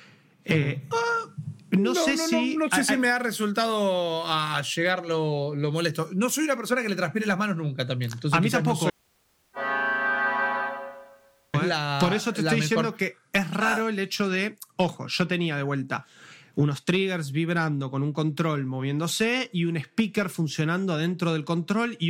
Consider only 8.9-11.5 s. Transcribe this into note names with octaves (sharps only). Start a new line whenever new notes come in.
C#3 A3 B3 G4